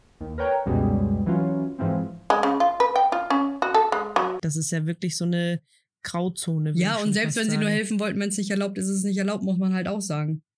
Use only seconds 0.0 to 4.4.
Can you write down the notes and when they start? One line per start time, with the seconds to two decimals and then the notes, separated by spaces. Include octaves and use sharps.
0.20 D#2
0.38 A#4 B4 C#5 G5 A#5
0.66 C#2 F#2 B2 G3 G#3
1.26 E3 F#3 C#4 F4
1.79 G#2 E3 F3 C4
2.30 G#3
2.43 C#3
2.60 F4
2.80 B4
2.96 G5
3.12 F4
3.30 C#4
3.62 F#4
3.74 A4
3.92 G#3
4.16 F#3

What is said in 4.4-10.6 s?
Das ist ja wirklich so eine Grauzone. Ja, und selbst wenn sie nur helfen wollten, wenn es nicht erlaubt ist, ist es nicht erlaubt, muss man halt auch sagen.